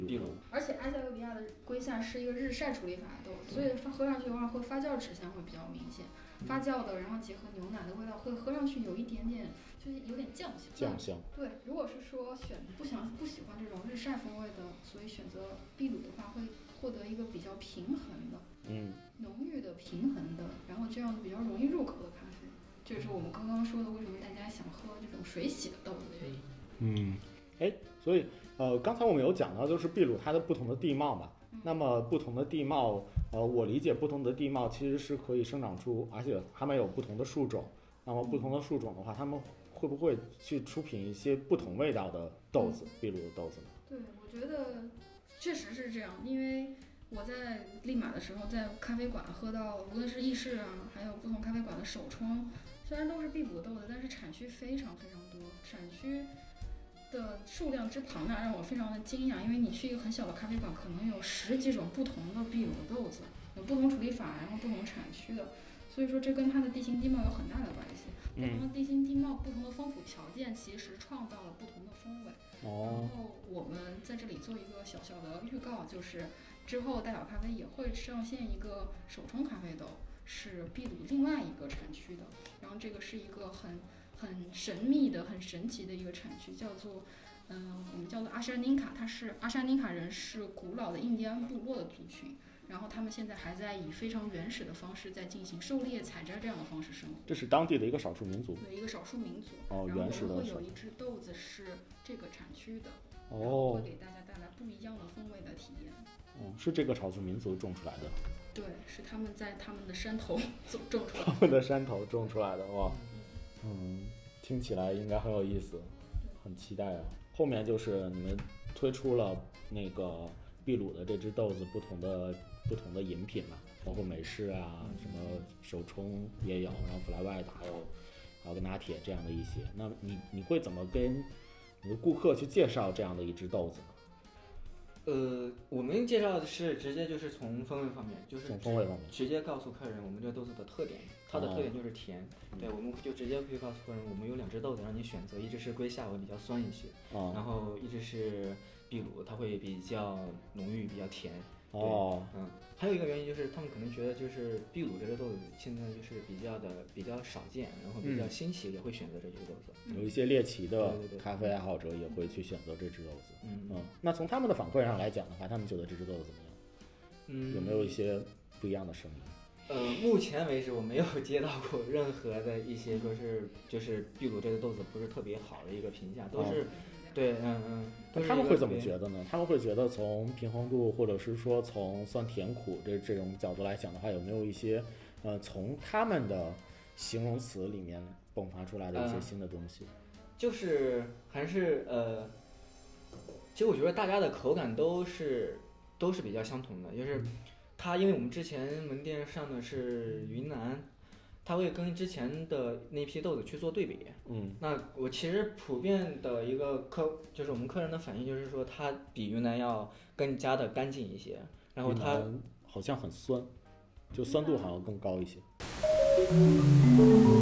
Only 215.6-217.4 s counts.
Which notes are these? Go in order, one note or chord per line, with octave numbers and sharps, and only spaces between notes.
D#5
C#5
F#4
E3
D4
C#3
B3
A4
A3
A2